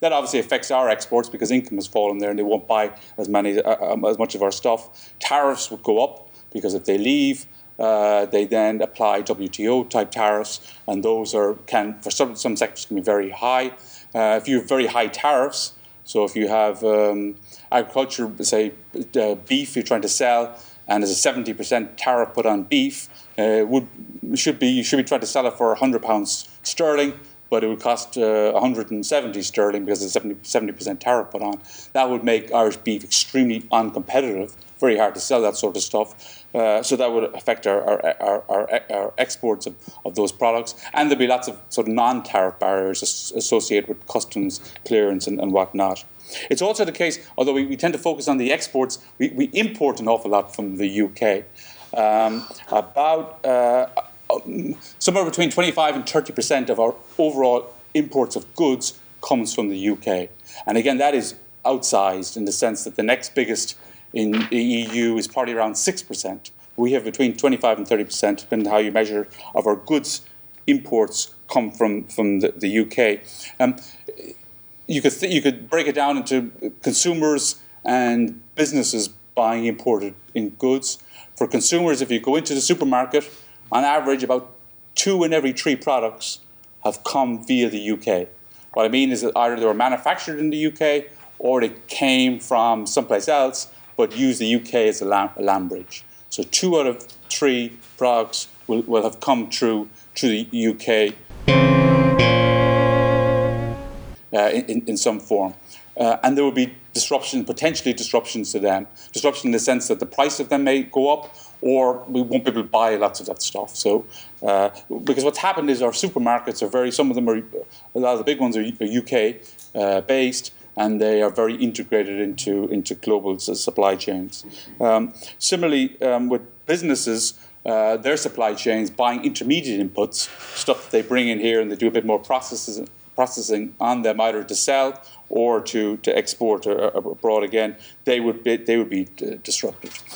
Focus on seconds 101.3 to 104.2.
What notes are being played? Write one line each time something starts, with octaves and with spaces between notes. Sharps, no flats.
C#3 E3 C4 C5
A#2 C#4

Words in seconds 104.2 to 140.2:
uh, in, in some form. Uh, and there will be disruption, potentially disruptions to them. Disruption in the sense that the price of them may go up, or we won't be able to buy lots of that stuff. So, uh, because what's happened is our supermarkets are very, some of them are, a lot of the big ones are UK uh, based, and they are very integrated into, into global supply chains. Um, similarly, um, with businesses, uh, their supply chains buying intermediate inputs, stuff they bring in here and they do a bit more processes, processing on them, either to sell or to, to export abroad again, they would be, they would be uh, disrupted.